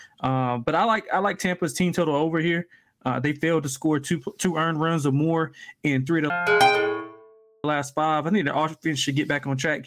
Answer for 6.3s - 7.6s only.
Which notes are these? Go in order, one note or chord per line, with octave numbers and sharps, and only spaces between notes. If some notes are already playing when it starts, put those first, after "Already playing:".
Already playing: F3
G#3
G5
A2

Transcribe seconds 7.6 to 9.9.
last five. I think the offense should get back on track.